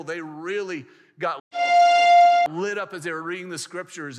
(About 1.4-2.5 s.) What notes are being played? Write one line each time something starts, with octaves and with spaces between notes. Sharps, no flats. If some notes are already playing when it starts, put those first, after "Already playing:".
F5